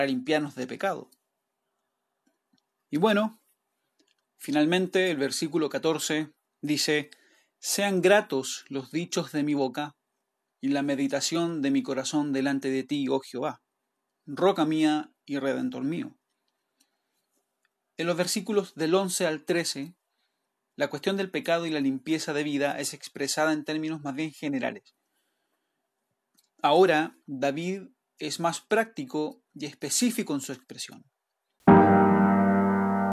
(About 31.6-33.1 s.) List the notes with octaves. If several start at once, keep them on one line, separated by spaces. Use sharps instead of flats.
G2 G3 A#3 D#4 G4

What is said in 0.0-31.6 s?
limpiarnos de pecado. Y bueno, finalmente el versículo 14 dice, sean gratos los dichos de mi boca y la meditación de mi corazón delante de ti, oh Jehová, roca mía y redentor mío. En los versículos del 11 al 13, la cuestión del pecado y la limpieza de vida es expresada en términos más bien generales. Ahora, David es más práctico y específico en su expresión.